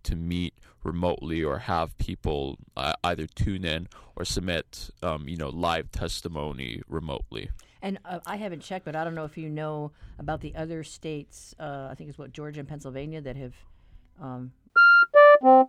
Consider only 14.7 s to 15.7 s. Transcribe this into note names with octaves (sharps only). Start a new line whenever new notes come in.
F6
D5
C4